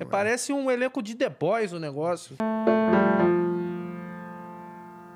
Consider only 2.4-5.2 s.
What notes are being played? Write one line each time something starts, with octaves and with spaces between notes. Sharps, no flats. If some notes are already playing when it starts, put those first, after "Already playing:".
Already playing: A3
A3
F3
G3
F3